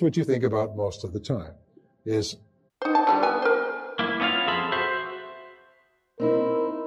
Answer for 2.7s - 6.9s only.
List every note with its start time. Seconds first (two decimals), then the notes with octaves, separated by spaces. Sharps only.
2.82 D#4 C5
2.95 A5
3.07 D3 G3 F4
3.23 B3 G#5
3.42 A#4 C5
3.99 A#3 E4
4.20 B3 C#4 D#4 F4 F5
4.47 F2 G#4 A4 C5 E5 B5
4.72 F#4 C5 E5
6.20 C4 D#4 E4 A#4